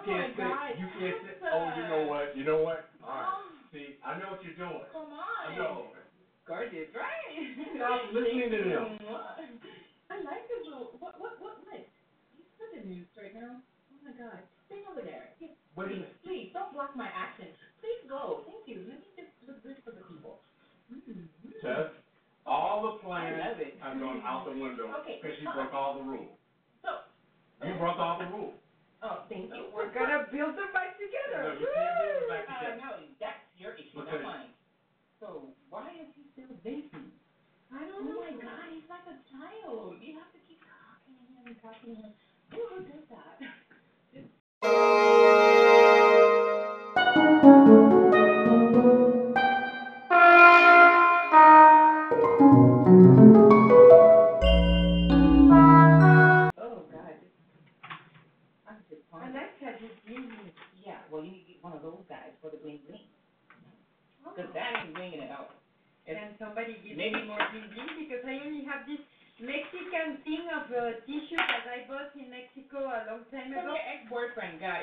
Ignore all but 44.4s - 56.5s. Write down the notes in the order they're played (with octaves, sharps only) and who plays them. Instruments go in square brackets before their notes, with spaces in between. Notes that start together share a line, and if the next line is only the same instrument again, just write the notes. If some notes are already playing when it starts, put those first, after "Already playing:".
[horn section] G#3 A#3 A#4 C5 D#5
[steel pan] F#5
D#4
C#4
A3
F#4
D#5
A#3
B3
G5
[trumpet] F4
D#4
[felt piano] A#4
C6
C#4
B2
F#3
C3
A3
G#4
C#6
B4
E5
[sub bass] A#1 [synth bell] C#5 F7 G7
[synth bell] C#4 D#4
[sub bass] D#3 [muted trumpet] E4
[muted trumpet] F#4 [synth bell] F#6